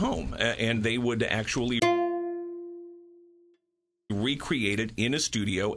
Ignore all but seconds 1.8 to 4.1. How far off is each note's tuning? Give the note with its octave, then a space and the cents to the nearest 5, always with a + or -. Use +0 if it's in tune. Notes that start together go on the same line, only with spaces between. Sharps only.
F4 -15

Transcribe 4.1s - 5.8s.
recreate it in a studio